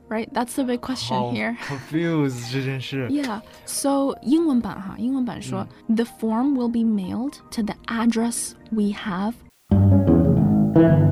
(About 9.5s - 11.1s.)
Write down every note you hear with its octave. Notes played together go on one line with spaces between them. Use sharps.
G2
C#4
E2
F1
G#1
E3
G1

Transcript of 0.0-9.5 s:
Right, that's the big question 好 here. confused 这件事。Yeah, so 英文版哈，英文版说、The form will be mailed to the address we have